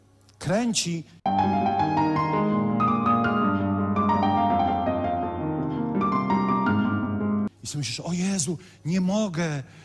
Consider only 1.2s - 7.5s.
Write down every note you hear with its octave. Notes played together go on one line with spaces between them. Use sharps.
G2 G5
G#5
G3
F5
G3 G5
D#3 G#5
D#3 A#5
D#3 C6
G#3
A#2
A#2
D#6
A#2 D6
A#2 D#6
G#3 F6
G2
G2
G#3
G#3 D6
A#5
G2
G5
G2 F5
F2 F5
G5
F2 F5
F2 D#5
F2 F5
F2
D#3
C3
A#3
G3
D6
C3 C6
G3 A#5
C3 D6
G#2 F6
G#2
G#2
G#3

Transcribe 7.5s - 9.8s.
i sobie myślisz, o Jezu, nie mogę,